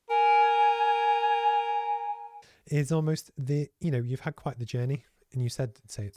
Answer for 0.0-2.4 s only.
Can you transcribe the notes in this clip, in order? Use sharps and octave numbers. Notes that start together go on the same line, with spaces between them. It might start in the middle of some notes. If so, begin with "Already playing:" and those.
A#4 G#5